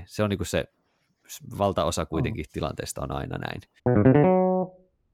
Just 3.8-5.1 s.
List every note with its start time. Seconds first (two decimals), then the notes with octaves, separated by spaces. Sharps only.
3.86 B2
3.96 G#2
4.05 C3
4.15 D3
4.24 F#3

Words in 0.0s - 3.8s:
Se on niin kuin se valtaosa kuitenkin oh. tilanteesta on aina näin.